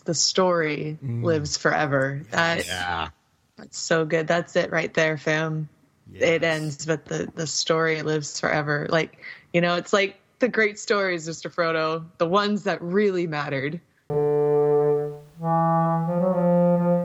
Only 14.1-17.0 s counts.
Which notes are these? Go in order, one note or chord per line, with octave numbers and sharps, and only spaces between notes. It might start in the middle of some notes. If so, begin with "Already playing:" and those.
Already playing: D3
E3
F3
F#3
F3
F3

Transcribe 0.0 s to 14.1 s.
The story lives forever. That, Yeah, That's so good. That's it right there, fam. It ends, but the the story lives forever. Like you know, it's like the great stories, Mister Frodo, the ones that really mattered.